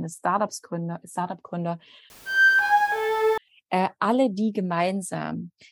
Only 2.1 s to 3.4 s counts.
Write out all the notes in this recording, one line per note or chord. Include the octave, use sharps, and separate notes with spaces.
G6
G#5
A4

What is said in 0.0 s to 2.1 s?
es Startups-Gründer, Startup-Gründer,